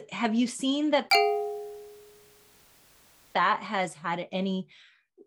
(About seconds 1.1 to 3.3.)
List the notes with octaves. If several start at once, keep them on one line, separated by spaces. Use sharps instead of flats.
G#4 F5 G5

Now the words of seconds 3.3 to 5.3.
that has had any